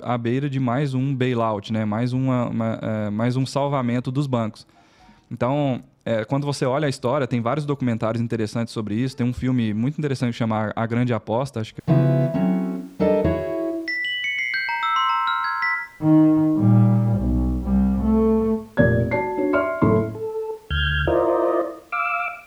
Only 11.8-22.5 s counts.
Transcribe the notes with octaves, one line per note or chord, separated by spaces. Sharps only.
C#3 F3 B3 E4 F#4
F#3 C4 C#4 F#4 A4
G3 D4 A4 A#4 D5 D#5
E4 F#4 G#4 C#5
B6
F#7
C#7
C7
G6
A#5
E6
C6
A#5
F6
G#6
B6
D#3
A#2 G3
B1
C2 G3
A3
F1 A#2 D5 G#6
F#4 D5 A5 C7
D4 F#4 C#5
D5 E5 C6 F6 C#7
F#1 A2 A3 E4 C6
A4
D2 F6 G6 G#6
E4 F4 A#4 C5 D5 D#5
F5 D6 E6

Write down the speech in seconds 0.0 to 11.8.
à beira de mais um bailout, né? Mais, uma, uma é, mais um salvamento dos bancos. Então, é, quando você olha a história, tem vários documentários interessantes sobre isso. Tem um filme muito interessante que chama A Grande Aposta, acho que